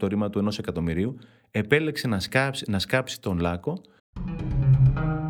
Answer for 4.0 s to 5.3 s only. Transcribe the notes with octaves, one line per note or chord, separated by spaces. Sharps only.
F3
E3
D#3
C#3
C3
C3
D3
D#3